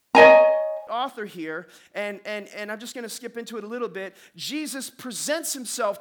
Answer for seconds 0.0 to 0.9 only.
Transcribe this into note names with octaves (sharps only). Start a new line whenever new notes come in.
C#5 D#5 G#5 A#5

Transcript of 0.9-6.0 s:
author here, and, and, and I'm just going to skip into it a little bit. Jesus presents himself